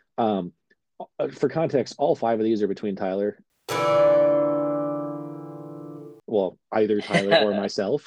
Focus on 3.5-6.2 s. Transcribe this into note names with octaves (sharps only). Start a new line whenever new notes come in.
A#2 D3 E3 D5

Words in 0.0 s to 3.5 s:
um, for context, all five of these are between Tyler.